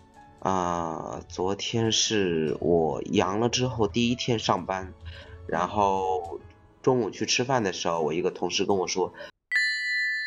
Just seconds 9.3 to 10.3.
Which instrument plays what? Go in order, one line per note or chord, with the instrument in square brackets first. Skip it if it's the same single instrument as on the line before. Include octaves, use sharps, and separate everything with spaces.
[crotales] A6 B6